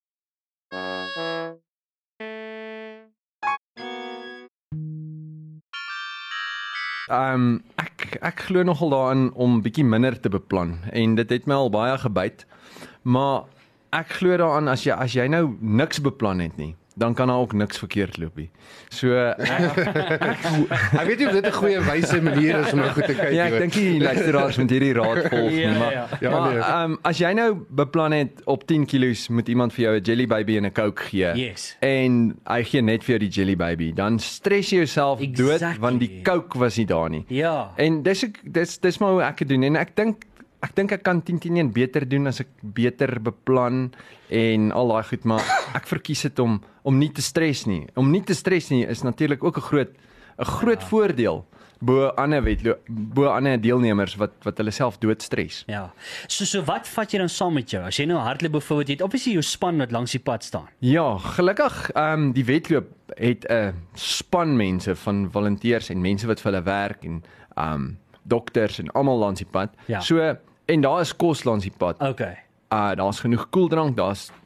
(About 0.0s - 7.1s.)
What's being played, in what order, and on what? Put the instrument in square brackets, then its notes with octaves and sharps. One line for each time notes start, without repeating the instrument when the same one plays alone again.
[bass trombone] F#2 [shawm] C#5
[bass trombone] E3
[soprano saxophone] A3
[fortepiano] G#5 C#6 [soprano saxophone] A5
[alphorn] A#3 [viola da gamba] B3 [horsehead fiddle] F#4 [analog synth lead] G#6
[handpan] D#3
[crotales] C#6 F6 A6 D7 F7 G7
D6 G6 G7
D#6 E6 G#6 A#6 F7 F#7
G6
F6 F#6 G#6 B6 C#7 F#7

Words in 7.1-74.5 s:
Ehm um, ek ek glo nogal daarin om bietjie minder te beplan en dit het my al baie gebyt. Maar ek glo daaraan as jy as jy nou niks beplan het nie, dan kan daar ook niks verkeerd loop nie. So ek, Ek weet nie of dit 'n goeie wyse manier is om na goed te kyk ja, ek dink die luisteraars moet hierdie raad volg nie, Ja, maar ja. Ja, maar nee. ehm um, as jy nou beplan het op 10 kg moet iemand vir jou 'n jelly baby en 'n coke gee Yes. en hy gee net vir jou die jelly baby, dan stres jy jouself dood Exactly. want die coke was nie daar nie. Ja. En dis ek dis dis maar hoe ek dit doen en ek dink ek dink ek kan 10 10 1 beter doen as ek beter beplan en al daai goed maar ek verkies dit om om nie te stres nie. Om nie te stres nie is natuurlik ook 'n groot 'n groot ja. voordeel bo ander wedloop bo ander deelnemers wat wat hulle self doodstres. Ja. So so wat vat jy dan saam met jou? As jy nou hardloop byvoorbeeld, jy het obviously jou span wat langs die pad staan. Ja, gelukkig ehm um, die wedloop het 'n span mense van volonteërs en mense wat vir hulle werk en ehm um, dokters en almal langs die pad. Ja. So en daar is kos langs die pad. Okay. Uh daar's genoeg koeldrank, daar's